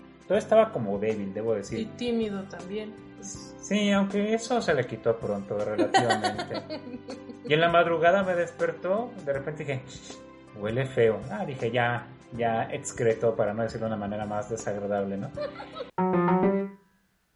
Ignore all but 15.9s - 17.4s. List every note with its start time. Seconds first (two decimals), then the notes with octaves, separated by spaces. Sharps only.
15.98 F#3
16.13 F3
16.28 F#3
16.43 G3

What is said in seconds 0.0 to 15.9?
todo estaba como débil, debo Y decir. tímido también. Sí, aunque eso se le quitó pronto, relativamente. y en la madrugada me despertó, de repente dije, huele feo. Ah, dije, ya, ya excretó, para no decirlo de una manera más desagradable, ¿no?